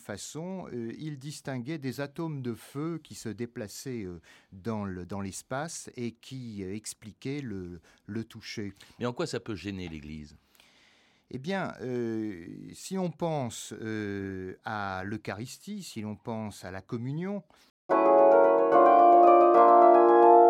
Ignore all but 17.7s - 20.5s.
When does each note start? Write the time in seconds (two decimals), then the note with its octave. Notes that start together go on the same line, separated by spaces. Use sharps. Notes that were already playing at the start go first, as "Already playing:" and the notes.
17.89 F#3 A3 C#4 E4 B4
18.06 G#4
18.18 A4
18.31 A#4
18.44 B4
18.58 C#5
18.72 A3 D4 F4 F#5
18.86 G5
18.99 D5
19.12 C#5
19.23 D5 D#5
19.41 D#5
19.54 A#3 D4 F4 E5
19.68 E5
19.82 E5
19.94 G#5
20.08 G#5
20.22 A5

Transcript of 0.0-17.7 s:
façon, il distinguait des atomes de feu qui se déplaçaient dans l'espace et qui expliquaient le, le toucher. Mais en quoi ça peut gêner l'Église? Eh bien, euh, si on pense euh, à l'Eucharistie, si l'on pense à la communion,